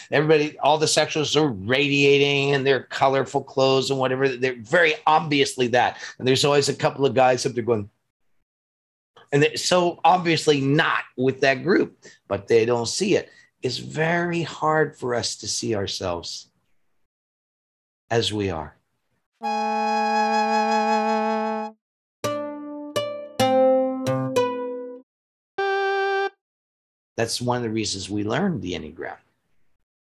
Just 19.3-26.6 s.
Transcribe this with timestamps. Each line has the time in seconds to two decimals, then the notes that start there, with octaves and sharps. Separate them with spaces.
19.43 A3 G#5
22.24 D4
22.96 D5
23.40 C4
24.07 C3
24.36 B4
25.58 G4